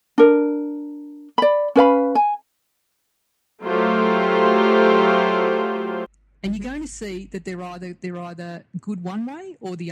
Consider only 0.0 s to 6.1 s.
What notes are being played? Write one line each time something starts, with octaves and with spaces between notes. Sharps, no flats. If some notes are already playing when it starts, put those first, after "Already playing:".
D4 A#4
D5 B5
C#4 B4 F5 B5
G#5
F#3 A3 F4 G4 C5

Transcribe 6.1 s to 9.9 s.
And you're going to see that they're either they're either good one way or the